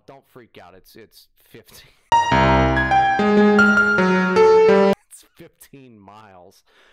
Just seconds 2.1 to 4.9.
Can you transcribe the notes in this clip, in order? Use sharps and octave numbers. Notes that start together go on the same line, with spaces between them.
A#5
C2
G#6
G5
G#3
G#3
F6
F6
F#3
A4
G3